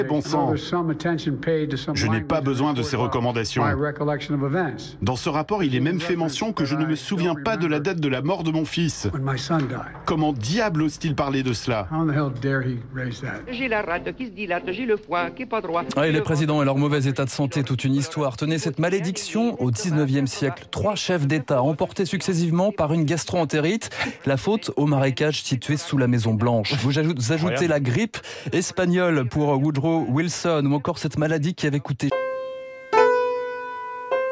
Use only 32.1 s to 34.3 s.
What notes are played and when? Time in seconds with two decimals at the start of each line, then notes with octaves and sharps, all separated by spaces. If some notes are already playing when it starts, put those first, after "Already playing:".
32.11 C5
32.93 A4
32.97 B4
34.11 C5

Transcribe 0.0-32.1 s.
bon sang. Je n'ai pas besoin de ces recommandations. Dans ce rapport, il est même fait mention que je ne me souviens pas de la date de la mort de mon fils. Comment diable ose-t-il parler de cela? J'ai la rate qui se dilate, j'ai le foie qui est pas droit. Ah, et les présidents et leur mauvais état de santé, toute une histoire. Tenez cette malédiction au 19e siècle. Trois chefs d'État emportés successivement par une gastro-entérite. La faute au marécage situé sous la Maison Blanche. Vous ajoutez la grippe espagnole pour Woodrow Wilson ou encore cette maladie qui avait coûté